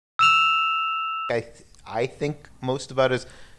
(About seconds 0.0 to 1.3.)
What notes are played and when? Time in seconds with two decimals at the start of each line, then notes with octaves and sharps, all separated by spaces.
0.19 E6 E7 F7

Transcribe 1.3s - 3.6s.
I I think most about is